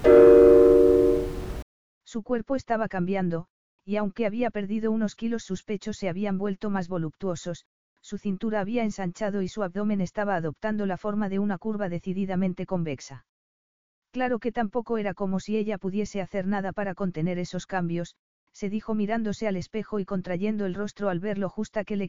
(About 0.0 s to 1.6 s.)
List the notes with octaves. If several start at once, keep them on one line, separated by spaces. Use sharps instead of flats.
D4 F4 F#4 A#4 D5 D#5